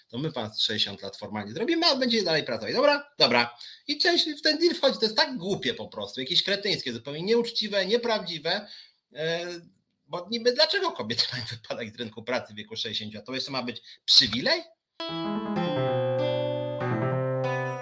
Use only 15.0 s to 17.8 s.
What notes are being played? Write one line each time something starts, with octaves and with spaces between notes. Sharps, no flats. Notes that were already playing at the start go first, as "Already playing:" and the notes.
Already playing: E4
E3
G#3
A3
G#3
F3 C4
D3
C3
B2
D4
B2 C4
A2
C3
C3
B3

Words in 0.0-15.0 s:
To my was 60 lat formalnie zrobimy, a będziecie dalej pracować. Dobra? Dobra. I część w ten deal wchodzi. To jest tak głupie po prostu, jakieś kretyńskie, zupełnie nieuczciwe, nieprawdziwe. E, bo niby dlaczego kobiety mają wypadać z rynku pracy w wieku 60 lat? To jeszcze ma być przywilej?